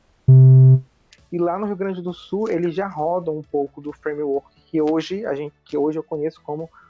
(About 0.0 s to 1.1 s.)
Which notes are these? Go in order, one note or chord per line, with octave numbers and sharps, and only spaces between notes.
C3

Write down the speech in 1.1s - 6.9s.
e lá no Rio Grande do Sul eles já rodam um pouco do framework que hoje a gente que hoje eu conheço como